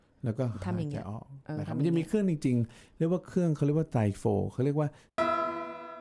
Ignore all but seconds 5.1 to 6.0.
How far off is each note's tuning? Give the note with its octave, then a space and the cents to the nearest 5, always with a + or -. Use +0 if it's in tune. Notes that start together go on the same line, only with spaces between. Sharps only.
B3 +0 E4 +45 E5 -20